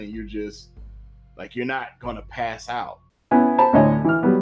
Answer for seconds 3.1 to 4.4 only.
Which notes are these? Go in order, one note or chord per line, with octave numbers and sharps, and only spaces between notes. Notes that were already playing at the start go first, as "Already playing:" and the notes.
B3 C#4 E4 G#5
C5 A5 B5
D2 A2 D3 C#5 D#5 G#5
E3 F6
F#3 G3 B3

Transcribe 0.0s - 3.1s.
And you're just like, you're not going to pass out.